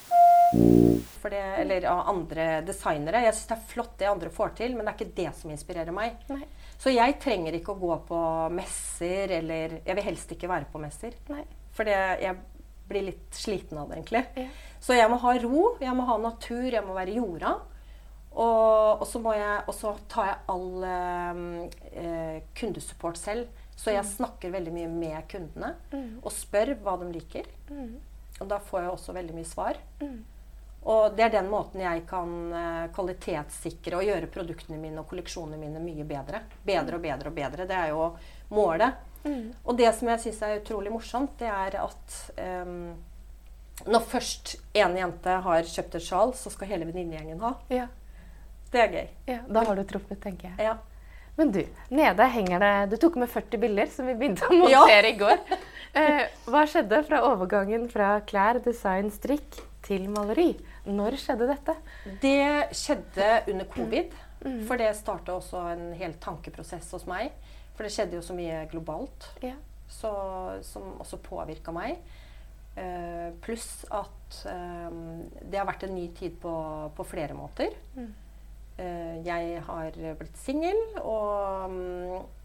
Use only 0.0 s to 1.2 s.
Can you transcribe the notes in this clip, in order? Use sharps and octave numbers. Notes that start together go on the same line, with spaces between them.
F5
A#1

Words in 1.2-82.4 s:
For det, eller av andre designere. Jeg syns det er flott det andre får til, men det er ikke det som inspirerer meg. Nei. Så jeg trenger ikke å gå på messer, eller Jeg vil helst ikke være på messer. Nei. For det, jeg blir litt sliten av det, egentlig. Ja. Så jeg må ha ro, jeg må ha natur, jeg må være jorda. Og, og, så, må jeg, og så tar jeg all eh, eh, kundesupport selv. Så jeg snakker veldig mye med kundene og spør hva de liker. Mm. Og da får jeg også veldig mye svar. Mm. Og det er den måten jeg kan eh, kvalitetssikre og gjøre produktene mine og kolleksjonene mine mye bedre. Bedre og bedre og bedre. Det er jo målet. Mm. Og det som jeg syns er utrolig morsomt, det er at um, når først en jente har kjøpt et sjal, så skal hele venninnegjengen ha. Ja. Det er gøy. ja. Da har du truffet, tenker jeg. Ja. Men du, nede henger det Du tok med 40 bilder som vi begynte å Ja. montere i går. Eh, hva skjedde fra overgangen fra klær, design, strikk til maleri? Når skjedde dette? Det skjedde under covid. For det starta også en hel tankeprosess hos meg. For det skjedde jo så mye globalt Ja. så, som også påvirka meg. Eh, Pluss at eh, det har vært en ny tid på, på flere måter. Mm. Eh, jeg har blitt singel, og, mm,